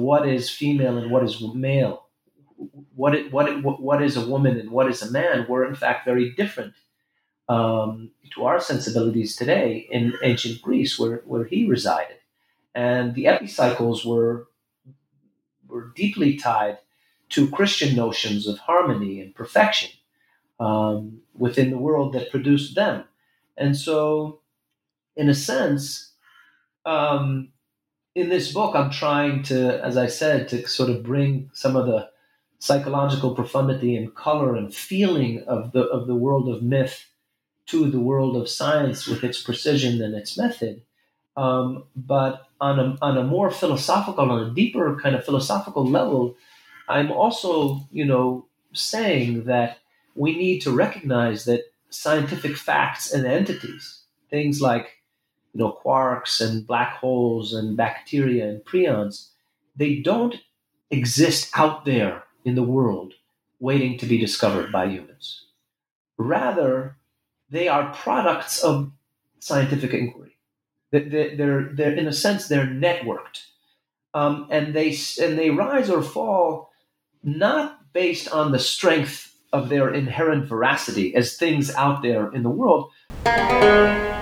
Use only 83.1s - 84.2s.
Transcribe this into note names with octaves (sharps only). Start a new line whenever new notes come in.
A#3
G3
B3
G#3